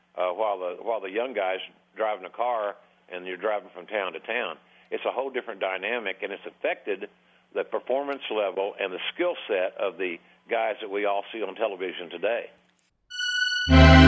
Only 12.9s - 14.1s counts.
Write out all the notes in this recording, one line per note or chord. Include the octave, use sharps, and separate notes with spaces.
F#6
D#2 C4 E5 G5 C6 F#6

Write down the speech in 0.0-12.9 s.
uh, while the while the young guys driving a car and you're driving from town to town. It's a whole different dynamic, and it's affected the performance level and the skill set of the guys that we all see on television today.